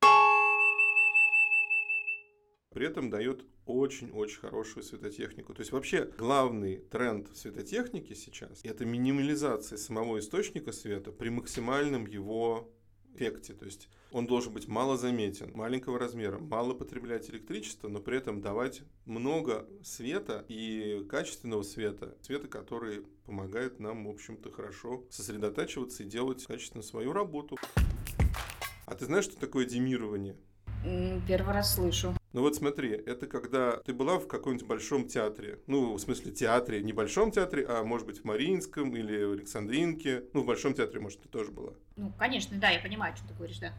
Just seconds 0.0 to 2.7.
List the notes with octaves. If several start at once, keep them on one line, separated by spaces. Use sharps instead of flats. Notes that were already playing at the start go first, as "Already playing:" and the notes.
G#4 A5 C#6 E7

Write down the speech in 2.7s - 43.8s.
При этом дает очень-очень хорошую светотехнику. То есть вообще главный тренд в светотехнике сейчас это минимализация самого источника света при максимальном его эффекте. То есть он должен быть малозаметен, маленького размера, мало потреблять электричество, но при этом давать много света и качественного света, света, который помогает нам, в общем-то, хорошо сосредотачиваться и делать качественно свою работу. А ты знаешь, что такое демирование? Первый раз слышу. Ну вот смотри, это когда ты была в каком-нибудь большом театре, ну, в смысле театре, не большом театре, а может быть в Мариинском или в Александринке, ну, в большом театре, может, ты тоже была. Ну, конечно, да, я понимаю, что ты говоришь, да.